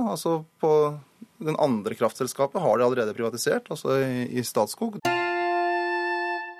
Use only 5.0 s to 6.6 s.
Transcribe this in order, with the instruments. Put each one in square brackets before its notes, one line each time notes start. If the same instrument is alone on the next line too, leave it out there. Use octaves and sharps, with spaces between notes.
[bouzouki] F4 [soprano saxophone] A5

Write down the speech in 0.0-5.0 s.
Da. Altså på den andre kraftselskapet har de allerede privatisert, altså i, i Statskog.